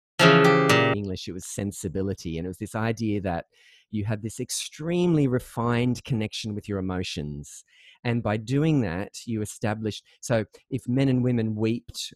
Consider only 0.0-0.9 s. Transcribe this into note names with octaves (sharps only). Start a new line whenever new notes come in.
C#3 E3 F3
G4
A#2